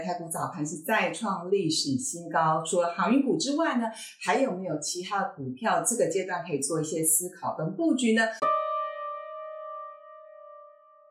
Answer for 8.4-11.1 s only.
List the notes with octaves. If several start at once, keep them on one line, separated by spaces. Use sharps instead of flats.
D5 D#5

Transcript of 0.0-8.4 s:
台股早盘是再创历史新高，除了航运股之外呢，还有没有其他的股票？这个阶段可以做一些思考跟布局呢？